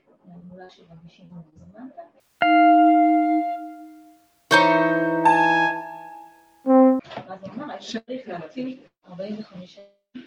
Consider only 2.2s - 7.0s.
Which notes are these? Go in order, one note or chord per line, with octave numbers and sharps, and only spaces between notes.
D#4 F5
E3 D#4 C5 C#5
G#5 A5
C4